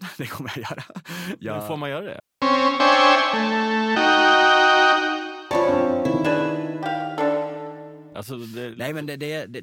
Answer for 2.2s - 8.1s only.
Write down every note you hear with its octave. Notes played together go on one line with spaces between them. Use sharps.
C4 C#4
D4 C5 C#5 E5 G5 G#5
A3
D#4 F#4 G5
F3 C#4 C#5 D5 A5 B5
C4 D4
D#3 E4
D4 G#4 B4 E5
G4 F5
D3 D4 A4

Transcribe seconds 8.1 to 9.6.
Alltså, det... Nej, men det, det,